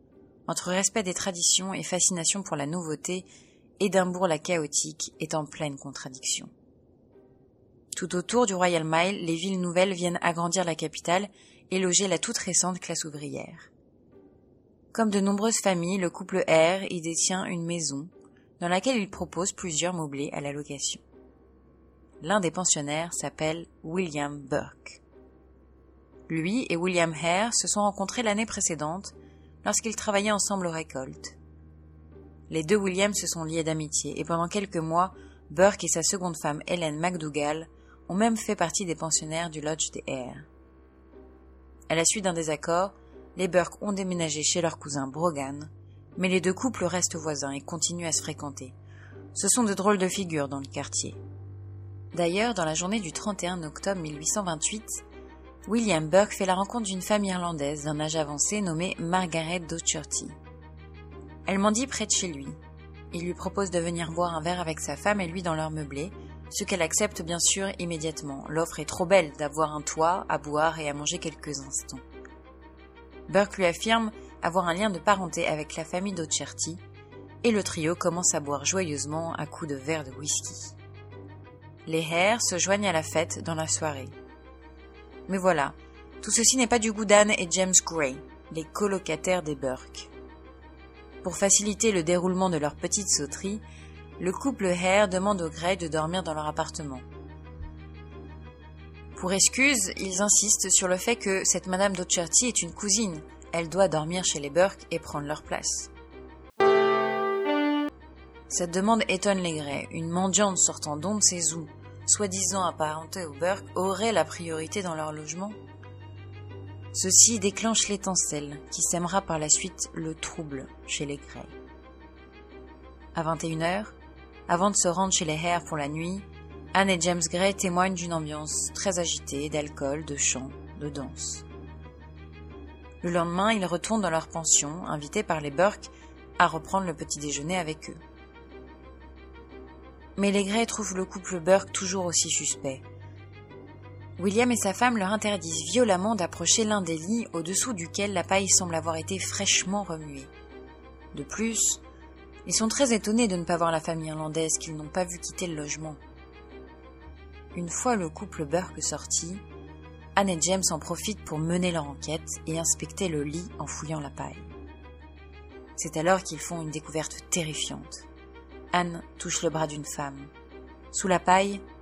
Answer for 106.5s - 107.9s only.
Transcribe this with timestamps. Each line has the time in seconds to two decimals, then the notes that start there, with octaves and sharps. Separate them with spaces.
106.60 C3 E3 A3 G4
107.45 D4